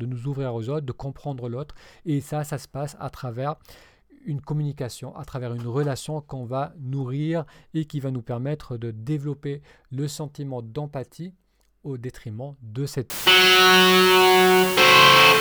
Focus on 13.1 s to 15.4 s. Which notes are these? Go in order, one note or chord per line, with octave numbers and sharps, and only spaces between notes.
F#3
A3 C5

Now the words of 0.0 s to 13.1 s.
nous ouvrir aux autres, de comprendre l'autre et ça, ça se passe à travers une communication, à travers une relation qu'on va nourrir et qui va nous permettre de développer le sentiment d'empathie au détriment de cette